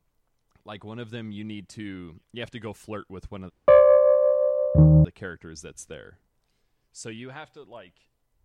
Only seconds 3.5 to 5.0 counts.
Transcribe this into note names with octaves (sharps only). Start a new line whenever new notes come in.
C5 D5
D#2 D#3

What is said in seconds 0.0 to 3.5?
Like one of them you need to you have to go flirt with one of